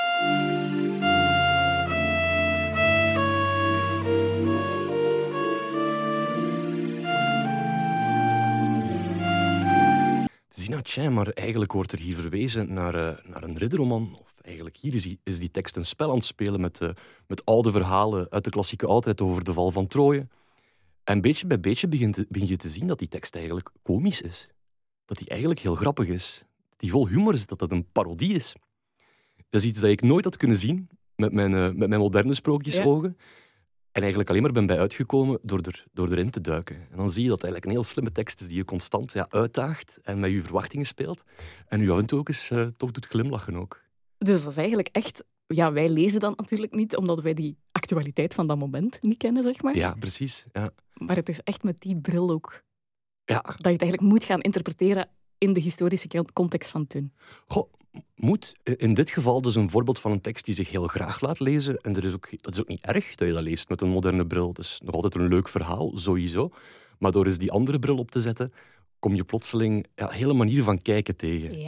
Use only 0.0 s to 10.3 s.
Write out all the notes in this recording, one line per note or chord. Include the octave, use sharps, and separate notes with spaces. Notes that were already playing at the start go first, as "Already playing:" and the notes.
Already playing: F5
D3 G3 D4 F4
F2 C#3 F3 F5
F2 D3 A3 E5
G2 D3 A3 E4 E5
C#5
G2 E3 A#3 E4
A#4
D3 G3 D4 F4 C#5
A#4
D3 A3 E4 C#5
D5
E3 A#3 D4 F4
C#3 E3 A3 F5
G5
A#2 A3 D4 F4
G2 F3 C#4 E4
F5
C#3 G3 A#3 D4 F4 G5